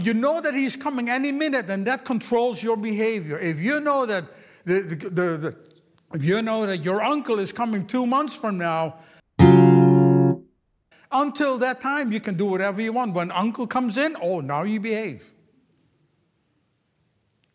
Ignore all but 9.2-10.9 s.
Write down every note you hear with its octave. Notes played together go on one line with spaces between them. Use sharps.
C#3 F#3 F4